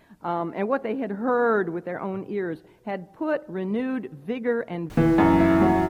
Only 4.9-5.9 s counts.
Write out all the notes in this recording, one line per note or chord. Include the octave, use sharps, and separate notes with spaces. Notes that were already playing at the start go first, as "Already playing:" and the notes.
E3
F#2
E4
F#3